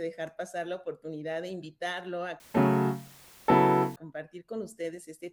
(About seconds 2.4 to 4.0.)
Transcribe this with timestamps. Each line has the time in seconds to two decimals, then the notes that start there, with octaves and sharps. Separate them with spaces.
2.54 C#3 F#3 A3 C#4
3.48 C#3 F#3 B3 E4 A4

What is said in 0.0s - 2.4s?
dejar pasar la oportunidad de invitarlo a